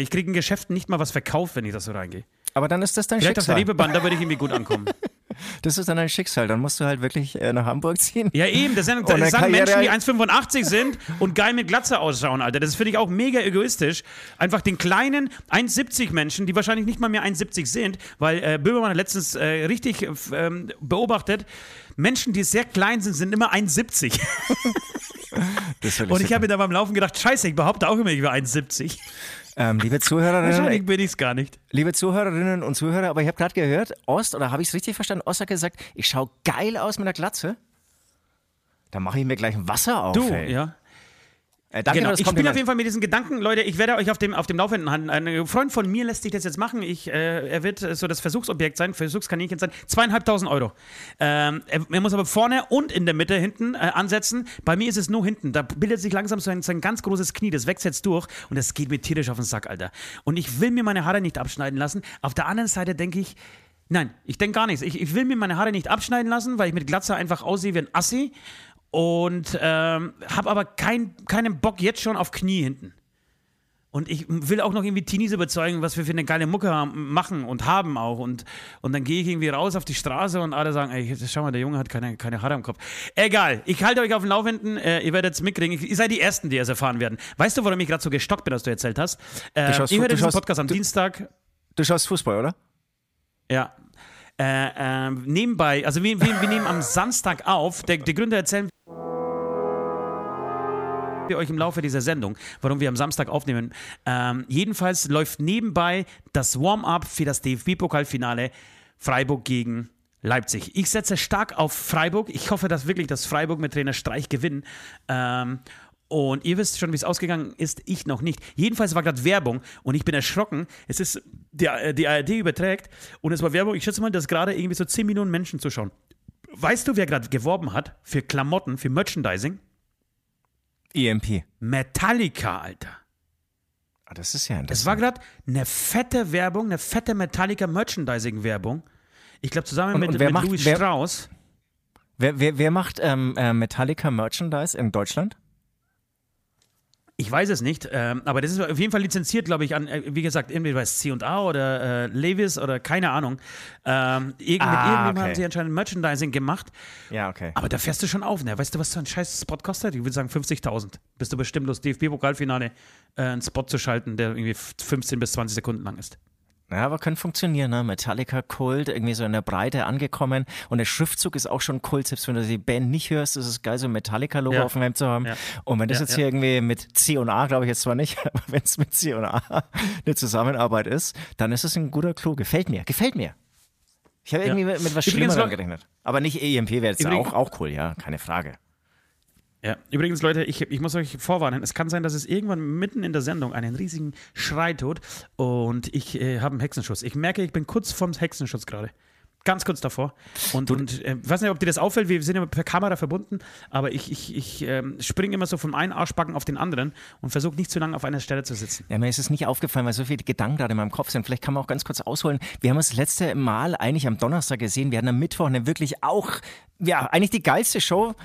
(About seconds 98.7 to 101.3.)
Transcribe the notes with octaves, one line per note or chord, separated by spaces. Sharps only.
F2 E3 G#3 B3
G#4
F2 C3 F3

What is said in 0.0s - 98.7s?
Ich kriege in Geschäften nicht mal was verkauft, wenn ich das so reingehe. Aber dann ist das dein Vielleicht auf der Schicksal. Reeperbahn, da würde ich irgendwie gut ankommen. Das ist dann dein Schicksal. Dann musst du halt wirklich äh, nach Hamburg ziehen. Ja, eben. Das sind, das sagen Menschen, die 1,85 sind und geil mit Glatze ausschauen, Alter. Das finde ich auch mega egoistisch. Einfach den kleinen 1,70 Menschen, die wahrscheinlich nicht mal mehr 1,70 sind, weil äh, Böhmermann hat letztens äh, richtig äh, ähm, beobachtet, Menschen, die sehr klein sind, sind immer 1,70. Das ist wirklich Und ich habe mir da beim Laufen gedacht, scheiße, ich behaupte auch immer, ich wäre 1,70. Ähm, liebe Zuhörerinnen, Wahrscheinlich bin ich es gar nicht. liebe Zuhörerinnen und Zuhörer, aber ich habe gerade gehört, Ost, oder habe ich es richtig verstanden? Ost hat gesagt, ich schaue geil aus mit der Glatze. Da mache ich mir gleich ein Wasser auf. Du, ey. ja. Äh, danke Genau. Ich spiele auf jeden Fall mit diesen Gedanken, Leute. Ich werde euch auf dem, auf dem Laufenden halten. Ein Freund von mir lässt sich das jetzt machen. Ich, äh, er wird äh, so das Versuchsobjekt sein, Versuchskaninchen sein. Zweieinhalbtausend Euro. Ähm, er, er muss aber vorne und in der Mitte hinten äh, ansetzen. Bei mir ist es nur hinten. Da bildet sich langsam so ein, so ein ganz großes Knie. Das wächst jetzt durch und das geht mir tierisch auf den Sack, Alter. Und ich will mir meine Haare nicht abschneiden lassen. Auf der anderen Seite denke ich, Nein, ich denke gar nichts. Ich, ich will mir meine Haare nicht abschneiden lassen, weil ich mit Glatze einfach aussehe wie ein Assi. Und ähm, habe aber kein, keinen Bock jetzt schon auf Knie hinten. Und ich will auch noch irgendwie Teenies überzeugen, was wir für eine geile Mucke haben, machen und haben auch. Und, und dann gehe ich irgendwie raus auf die Straße und alle sagen, ey, schau mal, der Junge hat keine, keine Haare am Kopf. Egal, ich halte euch auf dem Laufenden, äh, ihr werdet es mitkriegen. Ich, ihr seid die Ersten, die es erfahren werden. Weißt du, warum ich gerade so gestockt bin, was du erzählt hast? Äh, Du schaust ich höre diesen Podcast am du- Dienstag. Du schaust Fußball, oder? Ja. Äh, äh, nebenbei, also wir, wir, wir nehmen am Samstag auf, der, die Gründe erzählen